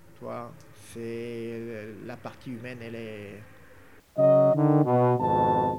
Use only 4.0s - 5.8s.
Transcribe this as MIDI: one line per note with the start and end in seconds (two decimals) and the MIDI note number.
4.17 4.52 49
4.17 4.52 54
4.17 4.52 75
4.54 4.82 50
4.54 4.82 51
4.84 5.14 47
5.19 5.75 32
5.19 5.75 41
5.19 5.75 47
5.19 5.75 81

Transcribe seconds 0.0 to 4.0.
Toi, c'est la partie humaine, elle est